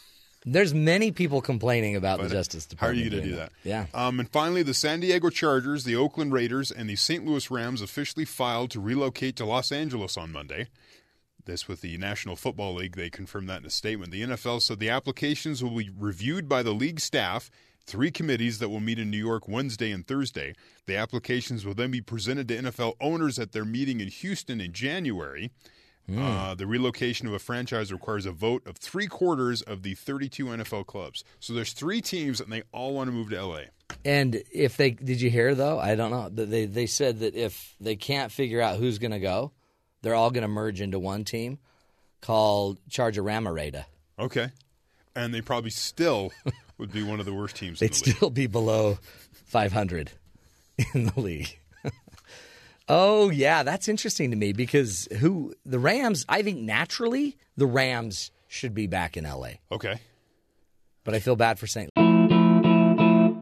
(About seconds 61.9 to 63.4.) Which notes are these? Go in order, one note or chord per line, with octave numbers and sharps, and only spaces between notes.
F3 A3 E4
F3 A3 E4
F3 A3 E4
F3 A3 E4